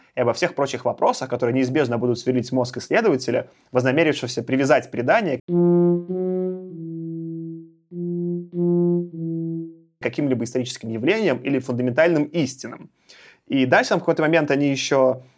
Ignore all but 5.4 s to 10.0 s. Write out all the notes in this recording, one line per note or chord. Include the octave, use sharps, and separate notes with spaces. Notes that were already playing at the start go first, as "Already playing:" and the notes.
F3
F#3
E3
F3
F3
E3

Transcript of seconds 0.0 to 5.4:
и обо всех прочих вопросах, которые неизбежно будут сверлить мозг исследователя, вознамерившегося привязать предание к